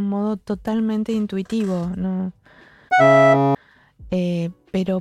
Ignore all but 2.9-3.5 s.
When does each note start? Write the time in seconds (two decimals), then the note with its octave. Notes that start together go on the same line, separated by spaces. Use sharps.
2.92 F#5
3.00 C#3 E5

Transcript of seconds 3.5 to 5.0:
Eh, pero